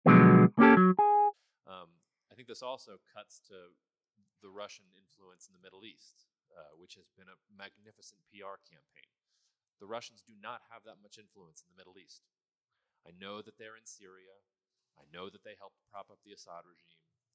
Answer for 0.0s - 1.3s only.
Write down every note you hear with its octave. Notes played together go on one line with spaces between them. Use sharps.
B2 D3 F3 F#3 G#3 B3
A#3 C#4 G4 A4
F#3
G#4